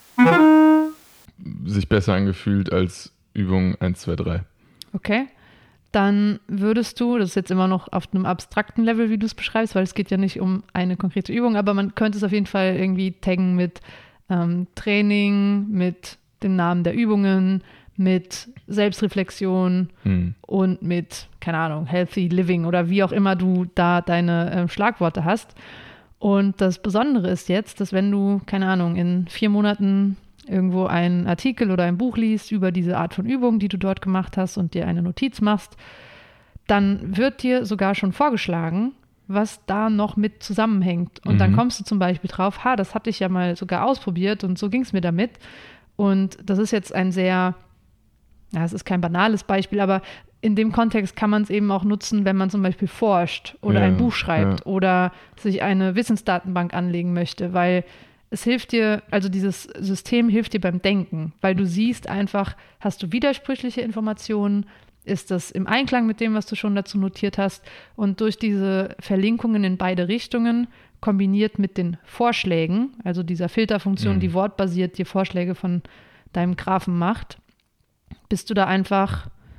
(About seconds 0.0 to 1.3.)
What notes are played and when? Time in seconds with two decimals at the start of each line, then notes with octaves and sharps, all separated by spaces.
0.18 B3
0.25 E3
0.31 F4
0.38 D#4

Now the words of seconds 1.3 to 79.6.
sich besser angefühlt als Übung 1, 2, 3. Okay. Dann würdest du, das ist jetzt immer noch auf einem abstrakten Level, wie du es beschreibst, weil es geht ja nicht um eine konkrete Übung, aber man könnte es auf jeden Fall irgendwie taggen mit ähm, Training, mit dem Namen der Übungen, mit Selbstreflexion mhm. und mit, keine Ahnung, Healthy Living oder wie auch immer du da deine äh, Schlagworte hast. Und das Besondere ist jetzt, dass wenn du, keine Ahnung, in vier Monaten irgendwo einen Artikel oder ein Buch liest über diese Art von Übung, die du dort gemacht hast und dir eine Notiz machst, dann wird dir sogar schon vorgeschlagen, was da noch mit zusammenhängt. Und mhm. dann kommst du zum Beispiel drauf, ha, das hatte ich ja mal sogar ausprobiert und so ging es mir damit. Und das ist jetzt ein sehr, ja, es ist kein banales Beispiel, aber in dem Kontext kann man es eben auch nutzen, wenn man zum Beispiel forscht oder ja, ein Buch schreibt ja. oder sich eine Wissensdatenbank anlegen möchte, weil es hilft dir, also dieses System hilft dir beim Denken, weil du siehst einfach, hast du widersprüchliche Informationen, ist das im Einklang mit dem, was du schon dazu notiert hast und durch diese Verlinkungen in beide Richtungen kombiniert mit den Vorschlägen, also dieser Filterfunktion, mhm. die wortbasiert dir Vorschläge von deinem Graphen macht, bist du da einfach